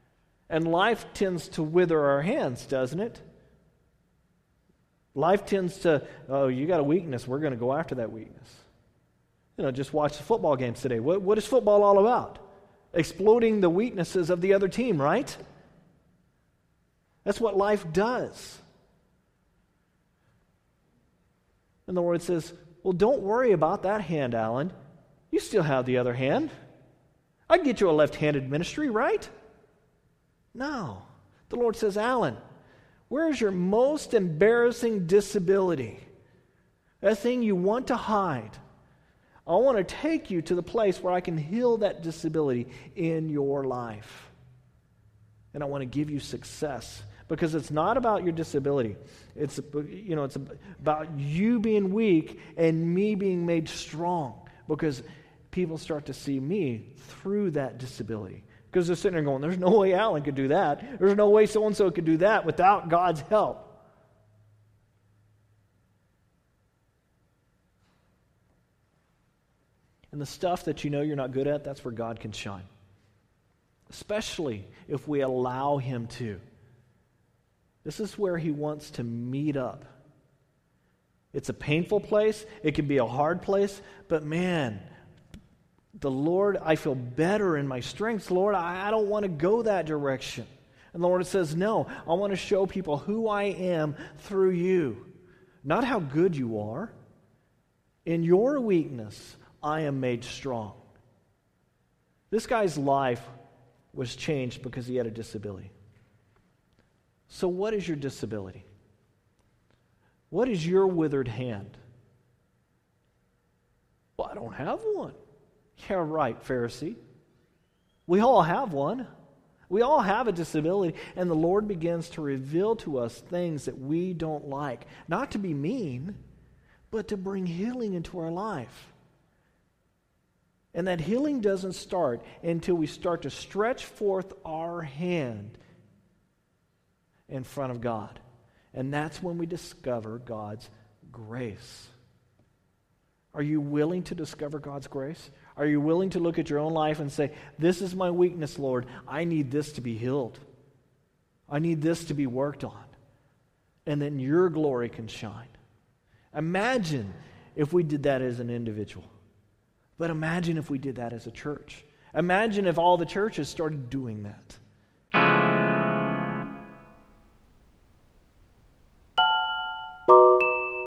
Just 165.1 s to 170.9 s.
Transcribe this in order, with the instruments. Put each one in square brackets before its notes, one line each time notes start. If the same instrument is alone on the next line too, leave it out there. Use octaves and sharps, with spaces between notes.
[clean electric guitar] C#3 E3 F3 G#3 A3 B3
[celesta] F#5 A5 F6 F#7
F#4 B4 D#5 A#5 C6 D6
E7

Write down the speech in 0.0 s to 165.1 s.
And life tends to wither our hands, doesn't it? Life tends to, oh, you got a weakness, we're going to go after that weakness. You know, just watch the football games today. What, what is football all about? Exploiting the weaknesses of the other team, right? That's what life does. And the Lord says, Well, don't worry about that hand, Alan. You still have the other hand. I can get you a left handed ministry, right? No. The Lord says, Alan, where is your most embarrassing disability? That thing you want to hide. I want to take you to the place where I can heal that disability in your life. And I want to give you success because it's not about your disability. It's you know, it's about you being weak and me being made strong because people start to see me through that disability. Because they're sitting there going, There's no way Alan could do that. There's no way so and so could do that without God's help. And the stuff that you know you're not good at, that's where God can shine. Especially if we allow Him to. This is where He wants to meet up. It's a painful place, it can be a hard place, but man, the Lord, I feel better in my strengths. Lord, I, I don't want to go that direction. And the Lord says, No, I want to show people who I am through you, not how good you are. In your weakness, I am made strong. This guy's life was changed because he had a disability. So, what is your disability? What is your withered hand? Well, I don't have one. Yeah, right, Pharisee. We all have one. We all have a disability, and the Lord begins to reveal to us things that we don't like. Not to be mean, but to bring healing into our life. And that healing doesn't start until we start to stretch forth our hand in front of God. And that's when we discover God's grace. Are you willing to discover God's grace? Are you willing to look at your own life and say, This is my weakness, Lord. I need this to be healed. I need this to be worked on. And then your glory can shine. Imagine if we did that as an individual. But imagine if we did that as a church. Imagine if all the churches started doing that.